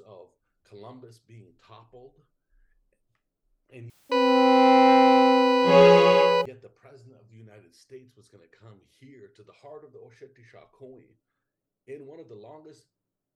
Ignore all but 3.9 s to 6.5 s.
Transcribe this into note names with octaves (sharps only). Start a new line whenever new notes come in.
C4 B4
F3 G#4 C#5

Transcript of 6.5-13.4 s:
yet the president of the United States was going to come here to the heart of the Oceti Sakowin in one of the longest